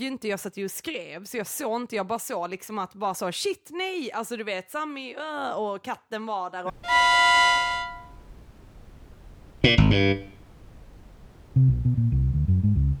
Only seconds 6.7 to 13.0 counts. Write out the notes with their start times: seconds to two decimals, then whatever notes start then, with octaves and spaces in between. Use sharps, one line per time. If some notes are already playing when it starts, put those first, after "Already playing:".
6.87 F5 B5
9.64 A#2
9.78 G#1
9.90 G2
11.56 C3
11.68 B1
11.85 B2
11.97 A#2
12.12 C2
12.34 D2
12.48 F#2
12.63 G#2
12.76 C#2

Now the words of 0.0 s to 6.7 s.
ju inte, jag satt ju och skrev, så jag såg inte, jag bara såg liksom att bara så shit nej, alltså du vet Sammy öh, och katten var där och